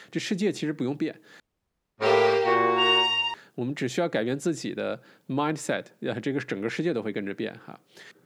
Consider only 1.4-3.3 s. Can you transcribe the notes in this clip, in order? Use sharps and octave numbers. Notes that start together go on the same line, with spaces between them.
A2 A#3 G4
A#2 F#4
A#5 F7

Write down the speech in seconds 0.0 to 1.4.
这世界其实不用变，